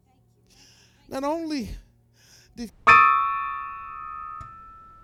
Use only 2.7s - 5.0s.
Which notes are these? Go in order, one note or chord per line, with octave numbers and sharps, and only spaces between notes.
C#6 D#6 E6 A6 D7 D#7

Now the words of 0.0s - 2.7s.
Not only did